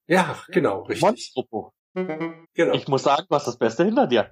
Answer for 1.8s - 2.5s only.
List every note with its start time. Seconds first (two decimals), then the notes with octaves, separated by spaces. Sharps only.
1.96 F#3
2.08 D#3
2.20 E3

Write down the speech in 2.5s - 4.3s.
Genau. Ich muss sagen, du hast das Beste hinter dir.